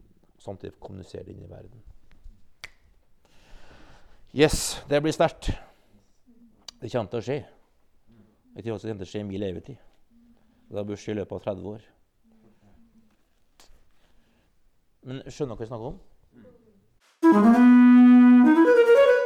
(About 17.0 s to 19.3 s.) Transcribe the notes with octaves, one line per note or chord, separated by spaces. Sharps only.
E4
G#3
A#3
B3
D#4
E4
B4
A#4
A#4
C#5
B4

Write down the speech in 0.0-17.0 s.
samtidig kommunisere det inn i verden. Yes, det blir sterkt. Det kommer til å skje. Det kommer til å skje i min levetid. Det bør skje i løpet av 30 år. Men skjønner dere hva jeg snakker om?